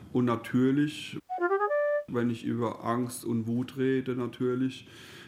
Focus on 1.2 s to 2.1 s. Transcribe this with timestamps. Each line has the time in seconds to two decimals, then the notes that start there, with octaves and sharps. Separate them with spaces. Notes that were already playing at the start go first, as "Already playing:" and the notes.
1.29 F#5
1.39 F4
1.49 G4
1.59 G#4
1.68 D5